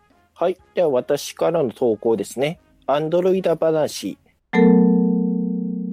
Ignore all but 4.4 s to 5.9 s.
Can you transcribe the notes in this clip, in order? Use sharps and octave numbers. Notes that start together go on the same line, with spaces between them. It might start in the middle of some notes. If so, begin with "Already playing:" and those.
F#3 A3 B3 A4 A#4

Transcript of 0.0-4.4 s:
はい。では私からの投稿ですね。アンドロイド話。